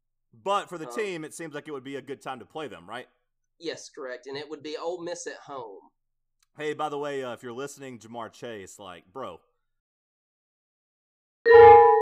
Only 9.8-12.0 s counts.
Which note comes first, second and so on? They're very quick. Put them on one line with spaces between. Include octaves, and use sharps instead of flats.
A#4 A4 B5 G#5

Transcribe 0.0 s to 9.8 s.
But for the Um, team, it seems like it would be a good time to play them, right? Yes, correct. And it would be Ole Miss at home. Hey, by the way, uh, if you're listening, Ja'Marr Chase, like, bro,